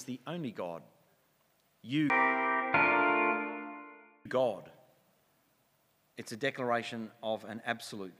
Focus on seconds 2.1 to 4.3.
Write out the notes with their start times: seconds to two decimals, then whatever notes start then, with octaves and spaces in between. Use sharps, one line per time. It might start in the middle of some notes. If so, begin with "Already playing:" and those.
Already playing: C4 E4 G4 A#4
2.74 A3 D4 F4 A#4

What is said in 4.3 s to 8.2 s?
God. It's a declaration of an absolute